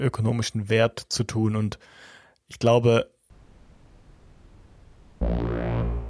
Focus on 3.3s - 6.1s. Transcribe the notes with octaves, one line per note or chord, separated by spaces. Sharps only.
A#1